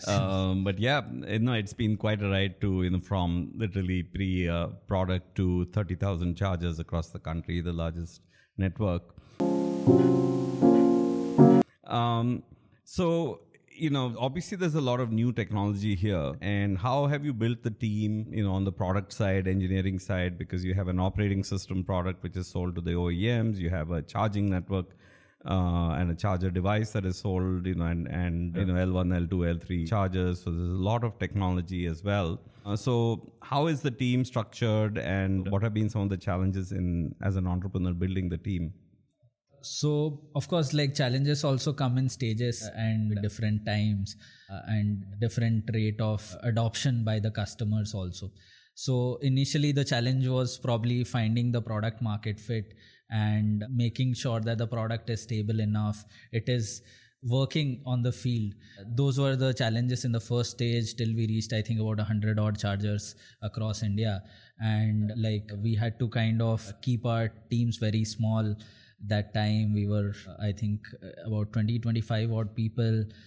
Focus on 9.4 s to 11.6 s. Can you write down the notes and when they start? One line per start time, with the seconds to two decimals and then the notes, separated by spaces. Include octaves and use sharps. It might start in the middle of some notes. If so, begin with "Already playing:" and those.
Already playing: F3 G#3 C#4
9.87 C3 F#3 C#4 F4
10.61 F3 A#3 C#4 F4
11.38 C#3 F#3 A#3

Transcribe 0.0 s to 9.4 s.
Um, but yeah, you know, it's been quite a ride to, you know, from literally pre uh, product to 30,000 chargers across the country, the largest network.